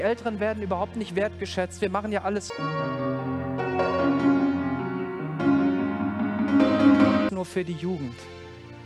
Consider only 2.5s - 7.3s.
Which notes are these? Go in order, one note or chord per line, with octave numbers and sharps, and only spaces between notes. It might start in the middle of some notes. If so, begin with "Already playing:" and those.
Already playing: A#4 C#5
D#3
C3
C3
F2
C3
F2 F#4 A#4
F2 A#4 C#5
C3 C#4 F4
F#3 C#4 F4
F2
C3
F#3
F#3
D#3
G#2 C#4 F4
F#3
G#2
G#2
G#2
G#2
C#4
G#2 C4 D#4
G#2 C#4
C#4
G#2 C4 D#4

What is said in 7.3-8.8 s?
nur für die Jugend.